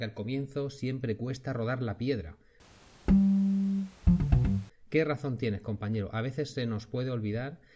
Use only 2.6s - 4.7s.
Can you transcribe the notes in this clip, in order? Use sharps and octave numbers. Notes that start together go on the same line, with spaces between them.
G3
F3
D3
B2
G2